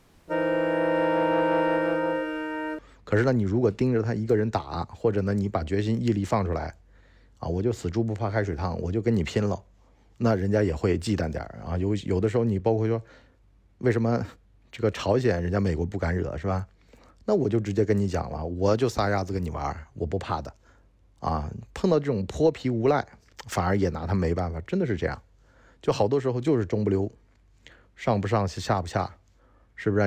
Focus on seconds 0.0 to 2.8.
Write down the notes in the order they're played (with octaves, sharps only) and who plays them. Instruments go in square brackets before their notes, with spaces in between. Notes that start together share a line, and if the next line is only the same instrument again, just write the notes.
[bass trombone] E3 [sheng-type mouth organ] D#4 A#4 [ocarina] C5